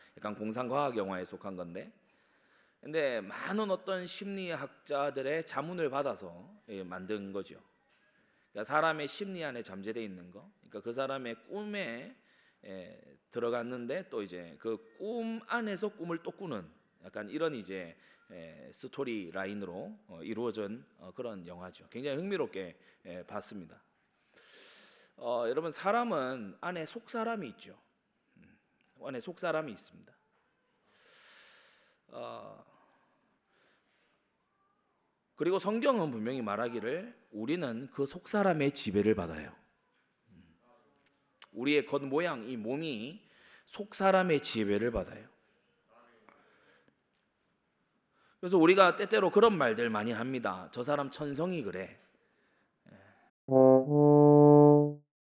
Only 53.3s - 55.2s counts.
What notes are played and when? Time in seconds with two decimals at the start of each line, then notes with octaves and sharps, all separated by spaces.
53.50 C3
53.86 D3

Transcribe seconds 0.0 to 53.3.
약간 공상과학 영화에 속한 건데, 근데 많은 어떤 심리학자들의 자문을 받아서 예, 만든 거죠. 그러니까 사람의 심리 안에 잠재되어 있는 거, 그러니까 그 사람의 꿈에 예, 들어갔는데 또 이제 그 꿈 안에서 꿈을 또 꾸는 약간 이런 이제 스토리 라인으로 어, 이루어진 어, 그런 영화죠. 굉장히 흥미롭게 봤습니다. 어, 여러분 사람은 안에 속 사람이 있죠. 음, 안에 속 사람이 있습니다. 어, 그리고 성경은 분명히 말하기를 우리는 그 속 사람의 지배를 받아요. 음, 우리의 겉 모양 이 몸이 속 사람의 지배를 받아요. 그래서 우리가 때때로 그런 말들 많이 합니다. 저 사람 천성이 그래. 예,